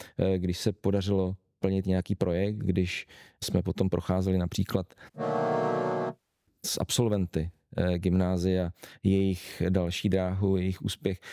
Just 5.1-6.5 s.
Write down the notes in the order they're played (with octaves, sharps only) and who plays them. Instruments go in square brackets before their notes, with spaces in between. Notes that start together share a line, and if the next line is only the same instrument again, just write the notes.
[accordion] B2 D3 D#3 F#3 A3 A#3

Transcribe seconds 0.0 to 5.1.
eh, když se podařilo plnit nějaký projekt, když jsme potom procházeli například